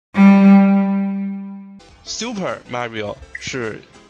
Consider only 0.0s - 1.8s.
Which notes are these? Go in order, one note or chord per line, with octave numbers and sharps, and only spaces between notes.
G3